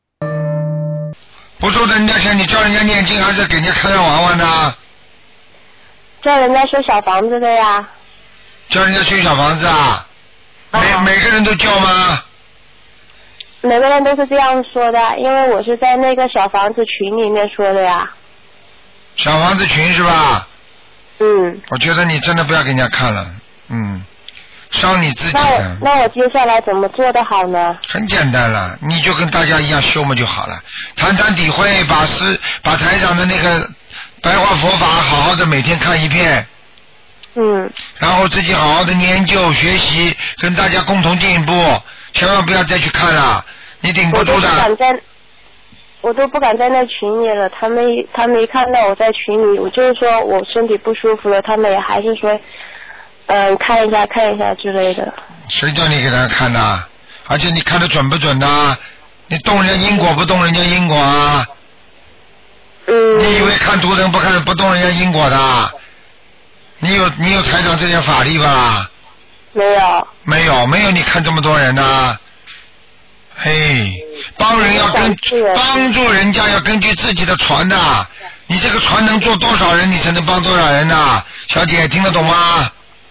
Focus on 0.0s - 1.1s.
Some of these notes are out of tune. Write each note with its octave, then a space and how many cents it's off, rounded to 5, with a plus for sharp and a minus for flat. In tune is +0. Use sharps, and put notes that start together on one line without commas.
D#3 +0 D5 +10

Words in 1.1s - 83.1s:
不收人家钱，你叫人家念经还是给人家看看玩玩呢？叫人家修小房子的呀。叫人家修小房子啊？每啊每个人都叫吗？每个人都是这样说的，因为我是在那个小房子群里面说的呀。小房子群是吧？嗯，我觉得你真的不要给人家看了，嗯，伤你自己那我。那我接下来怎么做的好呢？很简单了，你就跟大家一样修嘛就好了，谈谈体会，把师把台长的那个白话佛法好好的每天看一遍，嗯然后自己好好的研究学习，跟大家共同进步，千万不要再去看了，你顶不我都住的。不敢在，我都不敢在那群里了。他们他们一看到我在群里，我就是说我身体不舒服了，他们也还是说，嗯、看一下看一下之类的。谁叫你给他看的？而且你看的准不准呐？你动人家因果不动人家因果啊？嗯。你以为看图腾不看不动人家因果的？你有你有台长这些法力吧？没有。没有没有，你看这么多人呢、哎，帮人要根帮助人家要根据自己的船的，你这个船能坐多少人，你才能帮多少人呢、小姐听得懂吗？